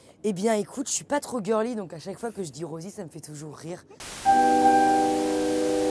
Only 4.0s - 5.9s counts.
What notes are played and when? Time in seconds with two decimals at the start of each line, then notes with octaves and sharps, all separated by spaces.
4.25 B2 G3 B3 D#4 G5
4.62 G5